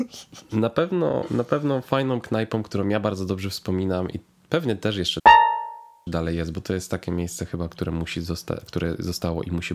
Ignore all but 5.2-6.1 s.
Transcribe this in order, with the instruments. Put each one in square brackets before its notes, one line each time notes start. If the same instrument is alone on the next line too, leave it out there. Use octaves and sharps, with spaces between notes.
[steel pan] A5 A#5